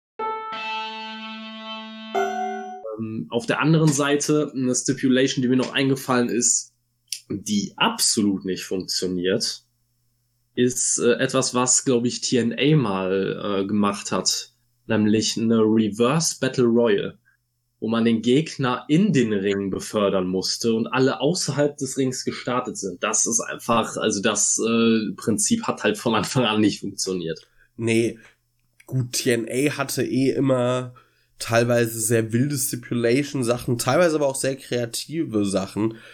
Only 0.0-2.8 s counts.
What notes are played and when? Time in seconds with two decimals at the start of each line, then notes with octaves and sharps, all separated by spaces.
0.19 A4
0.53 A3 A5
2.15 G4 F5 F#5